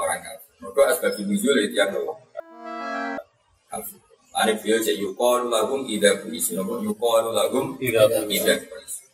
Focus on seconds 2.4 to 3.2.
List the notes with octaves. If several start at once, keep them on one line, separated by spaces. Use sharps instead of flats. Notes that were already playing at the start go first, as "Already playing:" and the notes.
Already playing: E4
A#3
E5
C#4 G#5
G5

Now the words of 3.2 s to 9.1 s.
kafir. Ada beliau cek yukol lagum ida kuis, yukol lagum ida kuis.